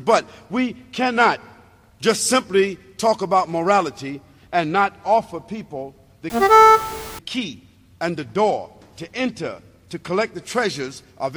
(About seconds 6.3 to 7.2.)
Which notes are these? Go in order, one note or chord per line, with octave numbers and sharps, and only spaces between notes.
A#3
G4
A4